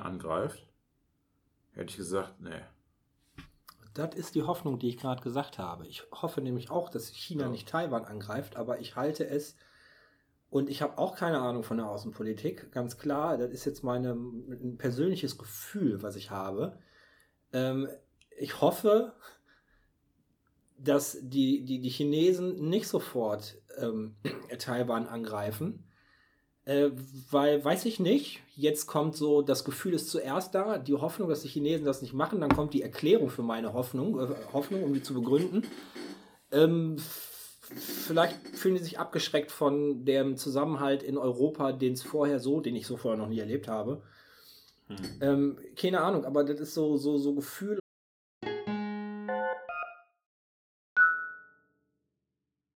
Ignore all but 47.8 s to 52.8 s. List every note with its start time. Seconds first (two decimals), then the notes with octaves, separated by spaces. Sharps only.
48.42 F#4 G#4
48.67 G#3
49.28 C5 F#5 A5
49.69 F5 D#6
50.97 E6 F#6